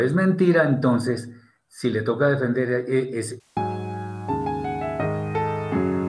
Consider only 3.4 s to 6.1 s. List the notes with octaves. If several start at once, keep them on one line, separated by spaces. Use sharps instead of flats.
G#2 F#3 G#5
D#2 C#3 G#3 A5
G#5
F#5
E5
G#2 D#3 G#3 D#5
A4
F#2 C#3 F#3 G#4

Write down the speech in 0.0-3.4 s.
es mentira, entonces si le toca defender es